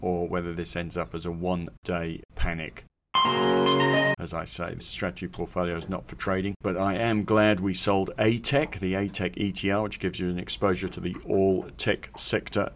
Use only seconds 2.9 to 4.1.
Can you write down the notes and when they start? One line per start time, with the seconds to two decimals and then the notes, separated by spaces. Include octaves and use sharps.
3.15 C6
3.25 C#3 F#3 A#3 C#4 A#5
3.66 C6
3.80 A#5
3.94 D#5